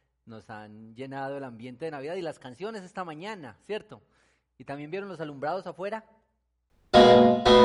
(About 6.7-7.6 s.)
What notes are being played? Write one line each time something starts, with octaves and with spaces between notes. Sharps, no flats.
B2 G#3 A#3
B2 A3 B3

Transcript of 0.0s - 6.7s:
nos han llenado el ambiente de Navidad y las canciones esta mañana, ¿cierto? Y también vieron los alumbrados afuera,